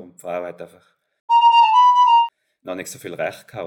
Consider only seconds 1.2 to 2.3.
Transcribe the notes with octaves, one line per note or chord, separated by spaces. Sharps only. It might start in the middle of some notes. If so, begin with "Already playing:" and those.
A#5
A#5
A#5
A5
B5
B5
A#5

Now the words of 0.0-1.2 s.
Und die Frau hat einfach